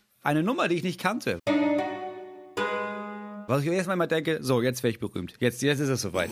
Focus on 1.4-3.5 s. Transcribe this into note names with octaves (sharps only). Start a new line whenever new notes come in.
D4 D#4 D5
F#4
G#3 B4